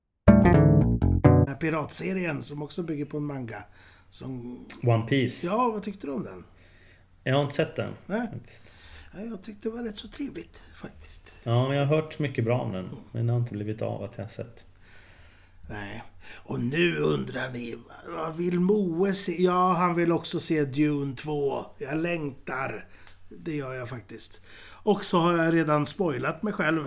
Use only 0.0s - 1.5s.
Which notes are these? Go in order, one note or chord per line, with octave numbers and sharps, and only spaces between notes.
D2 A2 G3 A3
D1 G#1 F#2 F3
C#2 G#2 D3 E3
A#1
F1
F#2 B2 D3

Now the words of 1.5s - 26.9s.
här piratserien som också bygger på en manga? Som, One Piece. ja, vad tyckte du om den? Jag har inte sett den. Nej. Ja, jag tyckte det var rätt så trevligt faktiskt. Ja, men jag har hört mycket bra om den. Men det har inte blivit av att jag har sett. Nej. Och nu undrar ni, vad vill Moe se? Ja, han vill också se Dune 2. Jag längtar. Det gör jag faktiskt. Och så har jag redan spoilat mig själv